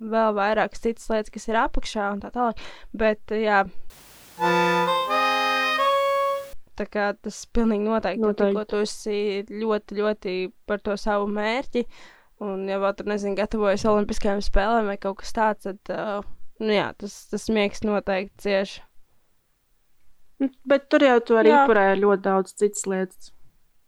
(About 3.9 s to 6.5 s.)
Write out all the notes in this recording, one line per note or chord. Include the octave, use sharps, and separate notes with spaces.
F3 B4 A5
C5
C4 G#4 D#5
C#5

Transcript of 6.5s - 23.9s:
tā kā tas pilnīgi noteikti, noteikti. Nu, tu esi ļoti, ļoti par to savu mērķi, un ja vēl tur, nezinu, gatavojas olimpiskajām spēlēm vai kaut kas tāds, tad, uh, nu jā, tas, tas miegs noteikti cieši. Bet tur jau tu arī upurēji ļoti daudz citas lietas.